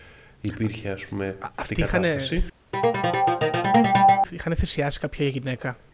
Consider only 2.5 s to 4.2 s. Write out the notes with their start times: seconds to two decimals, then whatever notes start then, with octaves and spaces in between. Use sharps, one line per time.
2.73 G3
2.83 A#3
2.94 G3
3.04 F3
3.13 G3
3.27 F3
3.41 D#3
3.54 F3
3.64 G3
3.74 A#3
3.84 G3
3.95 G3
4.08 G3